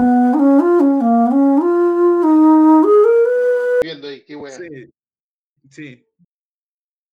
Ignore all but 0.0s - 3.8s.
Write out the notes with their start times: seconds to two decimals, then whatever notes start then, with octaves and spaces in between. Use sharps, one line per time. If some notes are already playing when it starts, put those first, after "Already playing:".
Already playing: B3
0.34 D#4
0.39 C#4
0.60 F4
0.80 C#4
1.01 A#3
1.26 B3
1.31 C#4
1.58 D#4
1.61 F4
2.23 D#4
2.84 G#4
3.04 A#4
3.25 B4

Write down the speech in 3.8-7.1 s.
viendo ahí, qué wea. Sí, sí.